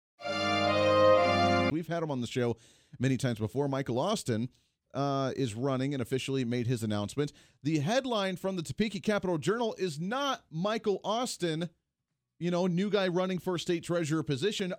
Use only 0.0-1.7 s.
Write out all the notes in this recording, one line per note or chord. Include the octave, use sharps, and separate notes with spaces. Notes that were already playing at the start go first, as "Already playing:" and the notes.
G2 D#3 G#3 D#4 D5 F5
C5 D#5
G2 F3 G#3 C4 F4 D5 F5